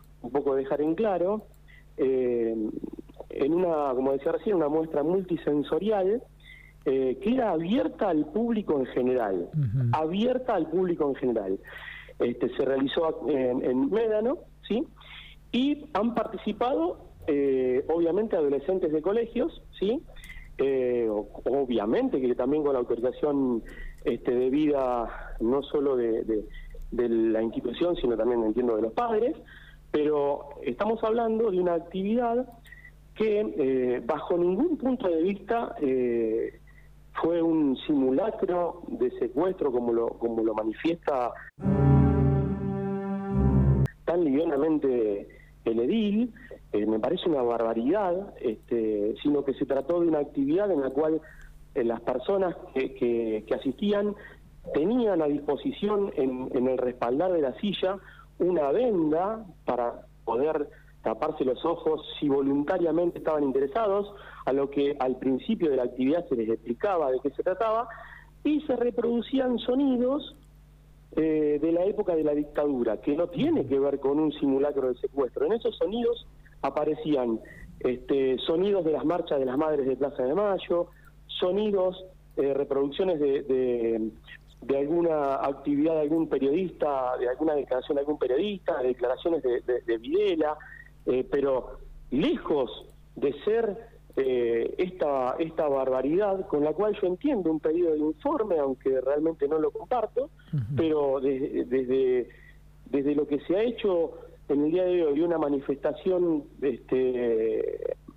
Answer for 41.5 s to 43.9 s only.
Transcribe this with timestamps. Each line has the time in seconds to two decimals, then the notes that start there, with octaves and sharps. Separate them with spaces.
41.61 D#2 C#3 G3
42.46 G3
43.30 C#2 C3